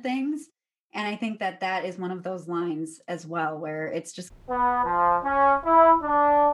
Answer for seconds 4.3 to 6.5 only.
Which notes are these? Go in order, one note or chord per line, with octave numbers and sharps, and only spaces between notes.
B3
F3
C#4
E4
D4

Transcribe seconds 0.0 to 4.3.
things. And I think that that is one of those lines as well, where it's just